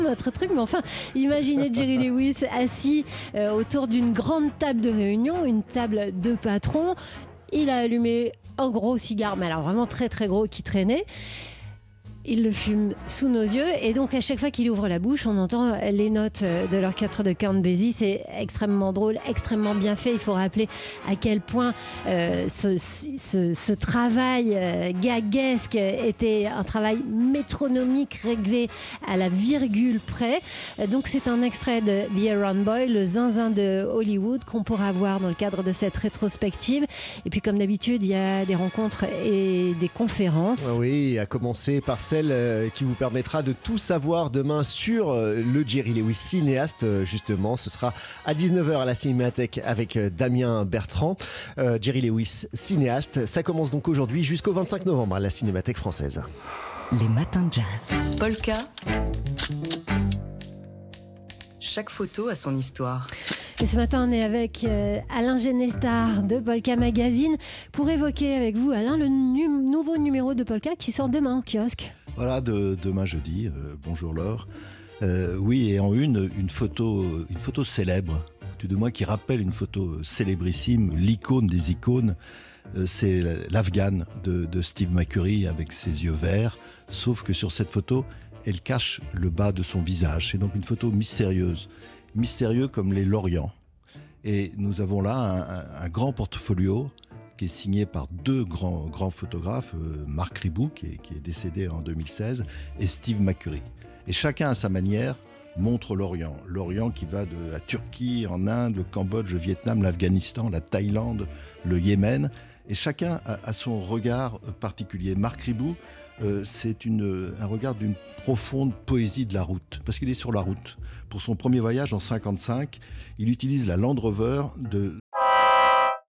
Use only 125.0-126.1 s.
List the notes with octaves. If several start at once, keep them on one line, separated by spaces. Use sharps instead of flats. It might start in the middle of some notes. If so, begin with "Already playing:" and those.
C5 C#5 D#5 E5 G5 B5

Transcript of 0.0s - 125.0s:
notre truc, mais enfin, imaginez Jerry Lewis assis euh, autour d'une grande table de réunion, une table de patron. Il a allumé un gros cigare, mais alors vraiment très très gros qui traînait il le fume sous nos yeux et donc à chaque fois qu'il ouvre la bouche, on entend les notes de l'orchestre de Count Basie. C'est extrêmement drôle, extrêmement bien fait. Il faut rappeler à quel point euh, ce, travail euh, gaguesque était un travail métronomique réglé à la virgule près. Donc c'est un extrait de The Aaron Boy, le zinzin de Hollywood qu'on pourra voir dans le cadre de cette rétrospective. Et puis comme d'habitude, il y a des rencontres et des conférences. Oui, à commencer par celle euh, qui vous permettra de tout savoir demain sur euh, le Jerry Lewis cinéaste. Euh, justement, ce sera à 19h à la Cinémathèque avec Damien Bertrand. Jerry Lewis cinéaste. Ça commence donc aujourd'hui jusqu'au 25 novembre à la Cinémathèque française. Les matins de jazz. Polka. Chaque photo a son histoire. Et ce matin, on est avec euh, Alain Genestar de Polka Magazine pour évoquer avec vous, Alain, le nouveau numéro de Polka qui sort demain en kiosque. Voilà, de, demain jeudi. Euh, bonjour Laure. Euh, oui, et en une, une photo, une photo célèbre, tout de moins qui rappelle une photo célébrissime, l'icône des icônes. c'est l'Afghan de, Steve McCurry avec ses yeux verts, sauf que sur cette photo, elle cache le bas de son visage. C'est donc une photo mystérieuse mystérieux comme les Lorients. Et nous avons là un, grand portfolio qui est signé par deux grands, grands photographes, euh, Marc Ribou, qui est, décédé en 2016, et Steve McCurry. Et chacun à sa manière montre l'Orient. L'Orient qui va de la Turquie en Inde, le Cambodge, le Vietnam, l'Afghanistan, la Thaïlande, le Yémen. Et chacun a, son regard particulier. Marc Ribou, euh, c'est un regard d'une profonde poésie de la route, parce qu'il est sur la route. Pour son premier voyage en 55, il utilise la Land Rover de